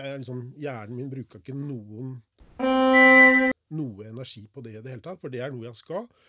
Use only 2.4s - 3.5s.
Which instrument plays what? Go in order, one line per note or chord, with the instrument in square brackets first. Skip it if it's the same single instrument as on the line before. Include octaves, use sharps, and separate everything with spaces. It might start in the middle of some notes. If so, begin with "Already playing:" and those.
[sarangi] C4
[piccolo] B6